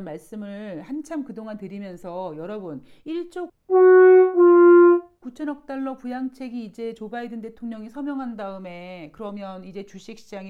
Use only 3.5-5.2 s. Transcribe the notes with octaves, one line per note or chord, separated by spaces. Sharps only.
F#4
F4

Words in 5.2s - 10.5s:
9천억 달러 부양책이 이제 조 바이든 대통령이 서명한 다음에 그러면 이제 주식시장에